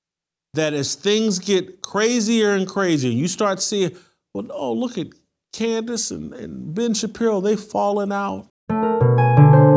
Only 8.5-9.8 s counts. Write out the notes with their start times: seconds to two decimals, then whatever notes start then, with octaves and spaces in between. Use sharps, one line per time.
8.69 A3
8.82 A#4
9.00 B2
9.18 G#5
9.37 D3
9.53 C5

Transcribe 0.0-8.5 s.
that as things get crazier and crazier, you start seeing, well, oh, look at Candace and, and Ben Shapiro, they've fallen out.